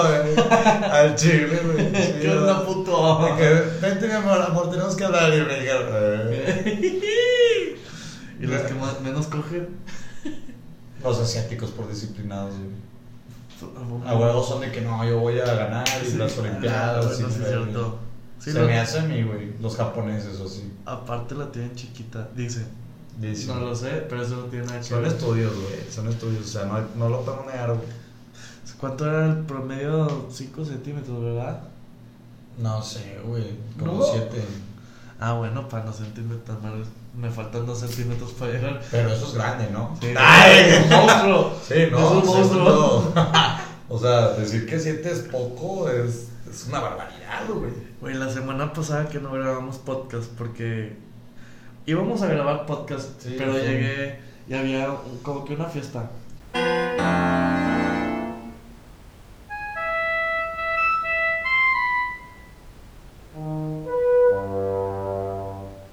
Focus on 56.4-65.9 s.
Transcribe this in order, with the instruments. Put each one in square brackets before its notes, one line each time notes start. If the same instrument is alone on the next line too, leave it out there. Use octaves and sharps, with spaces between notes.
[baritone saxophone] F3 [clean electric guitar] B3 [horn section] B4
[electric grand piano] F2 [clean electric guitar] C3 [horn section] A3 C#4 [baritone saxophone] D4
[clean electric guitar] A#2 [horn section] E3 A4
[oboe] G#5
E5
E5
E6
E5
C6
B5
[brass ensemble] D#3
B4
G2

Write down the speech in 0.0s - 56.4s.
Güey. Al chile, güey. ¿Qué onda, güey. puto? De que, vente, mi amor, amor, tenemos que hablar. Y el mexicano, eh. Y los que más, menos cogen. Los asiáticos por disciplinados, güey. A huevos son de que no, yo voy a ganar y Sí, las olimpiadas. sí, la- es cierto. Sí, Se lo- me hace a mí, güey, los japoneses o así. Aparte la tienen chiquita, dice. Dicen. No lo sé, pero eso no tiene nada que Son estudios, güey, son estudios, o sea, no, no lo puedo negar, güey. ¿Cuánto era el promedio? 5 centímetros, ¿verdad? No sé, güey, como No. siete. Ah, bueno, para no sentirme tan mal, me faltan 2 centímetros para llegar. Pero eso es grande, ¿no? Sí, ¡Ay! es un monstruo. Sí, Es no, un monstruo. o sea, decir que siete es poco es, es una barbaridad, güey. Güey, la semana pasada que no grabamos podcast porque íbamos a grabar podcast, Sí, pero sí. llegué y había como que una fiesta.